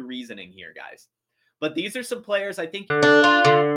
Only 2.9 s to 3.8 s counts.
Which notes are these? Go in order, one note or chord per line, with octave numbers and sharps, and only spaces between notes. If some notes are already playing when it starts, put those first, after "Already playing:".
Already playing: D3
D4
F4
D3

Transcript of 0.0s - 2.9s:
reasoning here, guys. But these are some players I think